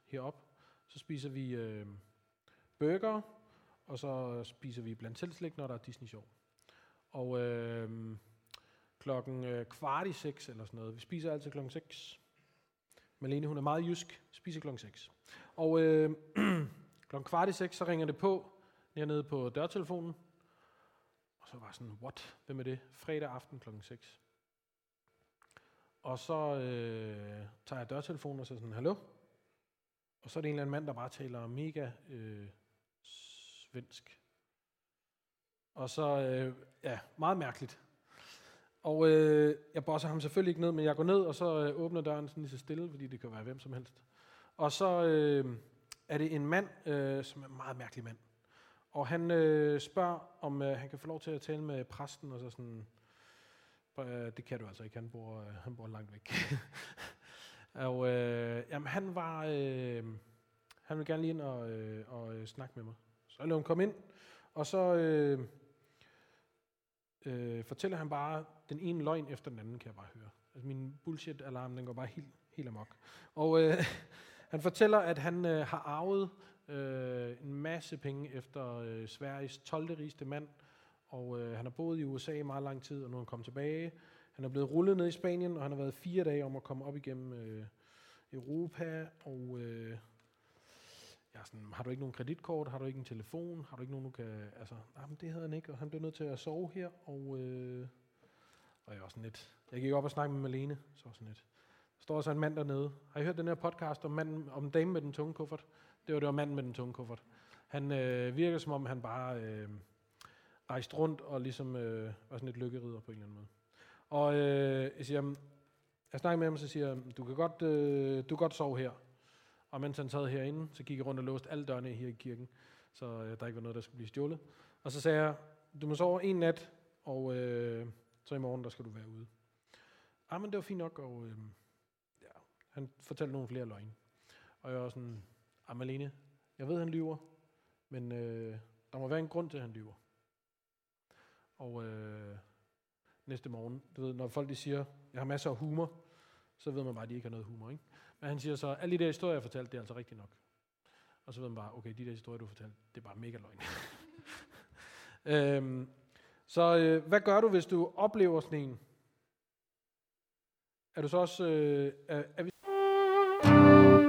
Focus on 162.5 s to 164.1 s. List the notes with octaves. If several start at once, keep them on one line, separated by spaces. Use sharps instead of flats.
G4
E2 G2 C3 D4 D5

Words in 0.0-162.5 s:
herop, så spiser vi øh, burger, og så spiser vi blandt selv når der er Disney Show. Og øh, klokken øh, kvart i seks eller sådan noget. Vi spiser altid klokken 6. Malene, hun er meget jysk, spiser klokken 6. Og øh, klokken kvart i seks, så ringer det på nede på dørtelefonen. Og så var sådan, what? Hvem er det? Fredag aften klokken 6. Og så øh, tager jeg dørtelefonen og så sådan, hallo? Og så er det en eller anden mand, der bare taler mega øh, svensk. Og så, øh, ja, meget mærkeligt. Og øh, jeg bosser ham selvfølgelig ikke ned, men jeg går ned, og så øh, åbner døren sådan lige så stille, fordi det kan være hvem som helst. Og så øh, er det en mand, øh, som er en meget mærkelig mand. Og han øh, spørger, om øh, han kan få lov til at tale med præsten, og så sådan, Øh, det kan du altså ikke, han bor, øh, han bor langt væk. og øh, jamen, han var, øh, han ville gerne lige ind og, øh, og øh, snakke med mig. Så jeg lader ham komme ind, og så øh, øh, fortæller han bare den ene løgn efter den anden, kan jeg bare høre. Altså min bullshit-alarm, den går bare helt, helt amok. Og øh, han fortæller, at han øh, har arvet øh, en masse penge efter øh, Sveriges 12. rigeste mand, og øh, han har boet i USA i meget lang tid, og nu er han kommet tilbage. Han er blevet rullet ned i Spanien, og han har været fire dage om at komme op igennem øh, Europa, og øh, ja, sådan, har du ikke nogen kreditkort, har du ikke en telefon, har du ikke nogen, du kan, altså, nej, men det havde han ikke, og han blev nødt til at sove her, og, øh, og jeg var sådan lidt, jeg gik op og snakkede med Malene, så var sådan lidt, der står så en mand dernede. Har I hørt den her podcast om, manden, om dame med den tunge kuffert? Det var det var manden med den tunge kuffert. Han øh, virker som om, han bare øh, rejst rundt og ligesom øh, var sådan et lykkerider på en eller anden måde. Og øh, jeg siger, jeg snakker med ham, og så siger du kan godt, øh, du kan godt sove her. Og mens han sad herinde, så gik jeg rundt og låste alle dørene her i kirken, så øh, der ikke var noget, der skulle blive stjålet. Og så sagde jeg, du må sove en nat, og øh, så i morgen, der skal du være ude. Ah, men det var fint nok, og øh, ja, han fortalte nogle flere løgne. Og jeg var sådan, ah, Malene, jeg ved, han lyver, men øh, der må være en grund til, at han lyver. Og øh, næste morgen, du ved, når folk de siger, jeg har masser af humor, så ved man bare, at de ikke har noget humor. Ikke? Men han siger så, alle de der historier, jeg fortalte, det er altså rigtigt nok. Og så ved man bare, okay, de der historier, du fortalte, det er bare mega løgn. øhm, så øh, hvad gør du, hvis du oplever sådan en? Er, du så også, øh, er, er vi